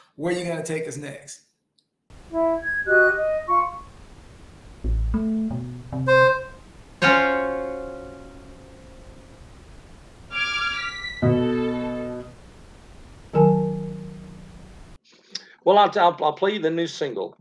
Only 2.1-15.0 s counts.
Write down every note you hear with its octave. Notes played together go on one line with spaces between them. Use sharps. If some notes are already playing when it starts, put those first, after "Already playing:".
E4
G#6
F#4 G4 D#5 F#6
D#5
F4 C#6
A1
A3
B2
C3
C5
C#4 F4 F#4 C5 C#5
D6 F6 G#6
B6
B2 A4
D#3 F#3 D#4 A#4 G#5 A5